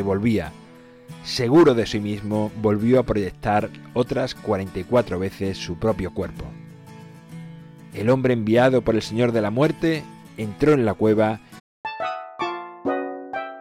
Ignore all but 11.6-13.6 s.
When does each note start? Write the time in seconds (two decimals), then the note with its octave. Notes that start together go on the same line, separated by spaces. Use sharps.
11.85 A5
12.00 E5 F#5 D#6
12.39 F4 A5 C#6 D6
12.85 C#4 F#4 B4 D#5
13.33 E5 G5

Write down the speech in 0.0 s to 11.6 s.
volvía. Seguro de sí mismo, volvió a proyectar otras 44 veces su propio cuerpo. El hombre enviado por el Señor de la Muerte entró en la cueva